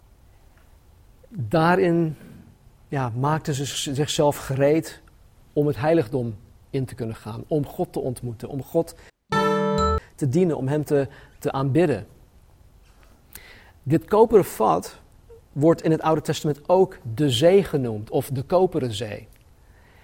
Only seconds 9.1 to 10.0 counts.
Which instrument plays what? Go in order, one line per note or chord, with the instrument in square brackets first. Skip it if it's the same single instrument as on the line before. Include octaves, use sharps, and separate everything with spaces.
[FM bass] D#3 [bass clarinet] G3 [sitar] A4
[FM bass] D#2 [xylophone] E6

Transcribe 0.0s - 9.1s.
Daarin ja, maakten ze zichzelf gereed om het heiligdom in te kunnen gaan, om God te ontmoeten, om God